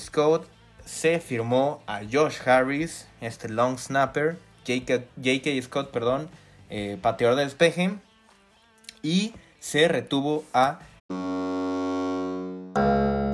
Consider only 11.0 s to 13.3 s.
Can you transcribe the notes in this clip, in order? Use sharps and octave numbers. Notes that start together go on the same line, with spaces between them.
F#2
C#2